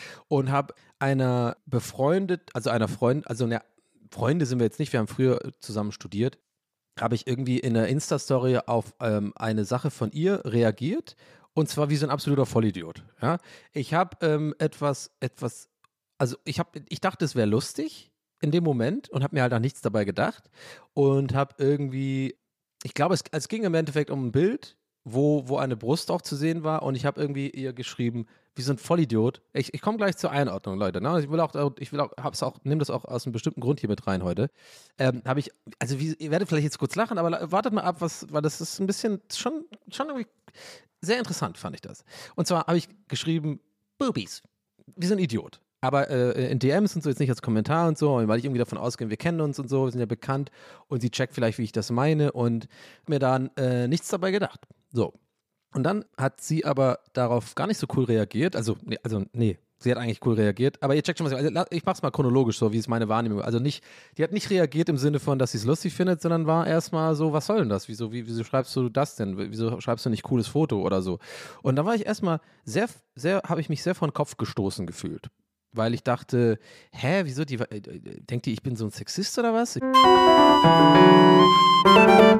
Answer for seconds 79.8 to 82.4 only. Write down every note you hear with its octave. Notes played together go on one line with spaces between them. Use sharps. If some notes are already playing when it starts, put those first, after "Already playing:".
Already playing: C4
C6
F#4 B5
F#4
E4
D4
D4
E3
D3
F#3
C6
G3 C6
A3 A5
G3 G5
A3 D5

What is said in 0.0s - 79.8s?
und habe einer befreundet, also einer Freundin, also ne, Freunde sind wir jetzt nicht, wir haben früher zusammen studiert, habe ich irgendwie in der Insta-Story auf ähm, eine Sache von ihr reagiert und zwar wie so ein absoluter Vollidiot. Ja? Ich habe ähm, etwas, etwas, also ich habe, ich dachte, es wäre lustig in dem Moment und habe mir halt auch nichts dabei gedacht und habe irgendwie, ich glaube, es, es ging im Endeffekt um ein Bild wo, wo eine Brust auch zu sehen war und ich habe irgendwie ihr geschrieben, wie so ein Vollidiot. Ich, ich komme gleich zur Einordnung, Leute. Ne? Ich will auch, ich will auch, auch, nehme das auch aus einem bestimmten Grund hier mit rein heute. Ähm, habe ich, also wie, ihr werdet vielleicht jetzt kurz lachen, aber wartet mal ab, was, weil das ist ein bisschen schon, schon irgendwie sehr interessant, fand ich das. Und zwar habe ich geschrieben, Boobies. Wie so ein Idiot. Aber äh, in DMs und so jetzt nicht als Kommentar und so, weil ich irgendwie davon ausgehe, wir kennen uns und so, wir sind ja bekannt und sie checkt vielleicht, wie ich das meine und mir dann äh, nichts dabei gedacht. So. Und dann hat sie aber darauf gar nicht so cool reagiert. Also, nee, also, nee, sie hat eigentlich cool reagiert. Aber ihr checkt schon was. Also, ich mach's mal chronologisch, so wie es meine Wahrnehmung Also nicht, die hat nicht reagiert im Sinne von, dass sie es lustig findet, sondern war erstmal so, was soll denn das? Wieso, wie, wieso schreibst du das denn? Wieso schreibst du nicht cooles Foto oder so? Und da war ich erstmal sehr, sehr, habe ich mich sehr vor den Kopf gestoßen gefühlt weil ich dachte, hä, wieso, die, äh, denkt die, ich bin so ein Sexist oder was?